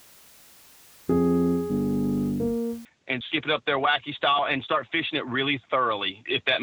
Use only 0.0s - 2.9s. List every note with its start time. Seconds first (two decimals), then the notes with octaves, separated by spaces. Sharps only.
1.09 F2 G#4
1.70 G1
2.40 A#3